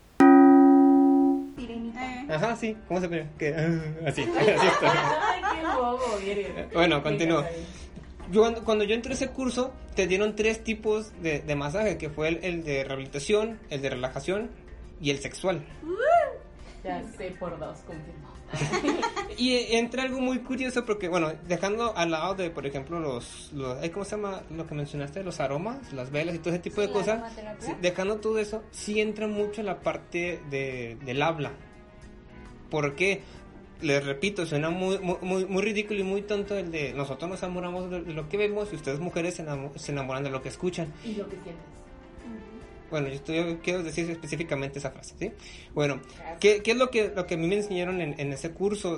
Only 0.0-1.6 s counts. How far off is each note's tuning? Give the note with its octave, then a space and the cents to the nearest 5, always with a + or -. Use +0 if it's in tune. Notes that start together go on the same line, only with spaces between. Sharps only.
C#4 +0 F4 +0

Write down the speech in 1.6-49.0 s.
sirenita. Eh. Ajá, sí, ¿cómo se pone? Que, ah, así, así estoy. Ay, qué bobo eres. Bueno, continúo. Yo, cuando- yo entré a ese curso, te dieron tres tipos de, de masaje, que fue el, el de rehabilitación, el de relajación y el sexual. Ya sé por dos, confirmo. Y entra algo muy curioso porque, bueno, dejando al lado de, por ejemplo, los, los ¿cómo se llama lo que mencionaste? Los aromas, las velas y todo ese tipo de cosas. dejando todo eso, sí entra mucho la parte de, del habla. Porque, les repito, suena muy, muy, muy, ridículo y muy tonto el de nosotros nos enamoramos de lo que vemos y ustedes mujeres se, enamo- se enamoran de lo que escuchan. Y lo que sientes. Bueno, yo, estoy, yo quiero decir específicamente esa frase, ¿sí? Bueno, ¿qué, qué es lo que, lo que a mí me enseñaron en, en ese curso?